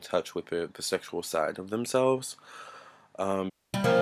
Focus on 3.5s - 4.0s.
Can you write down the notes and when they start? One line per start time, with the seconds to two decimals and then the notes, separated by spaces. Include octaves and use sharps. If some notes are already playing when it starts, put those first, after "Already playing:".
3.74 G3
3.84 D#3 F3 A#3 C#4